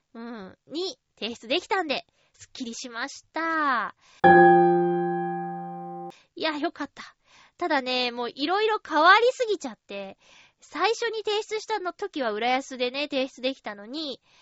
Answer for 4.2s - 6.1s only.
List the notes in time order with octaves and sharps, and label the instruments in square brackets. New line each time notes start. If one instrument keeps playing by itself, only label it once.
[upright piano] F3 G5 G#6